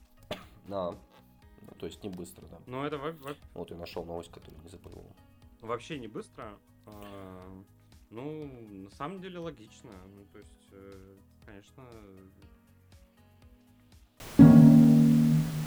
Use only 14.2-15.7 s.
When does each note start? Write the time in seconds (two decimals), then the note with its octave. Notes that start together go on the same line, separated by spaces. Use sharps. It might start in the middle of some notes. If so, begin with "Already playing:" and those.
14.39 D#3 A#3 C#4